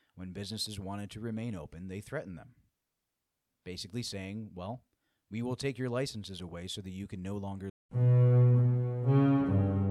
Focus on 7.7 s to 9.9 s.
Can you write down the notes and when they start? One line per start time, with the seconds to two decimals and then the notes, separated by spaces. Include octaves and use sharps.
7.94 B2
8.54 B2
9.05 C#3
9.47 G2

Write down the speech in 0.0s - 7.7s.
When businesses wanted to remain open, they threatened them, basically saying, well, we will take your licenses away so that you can no longer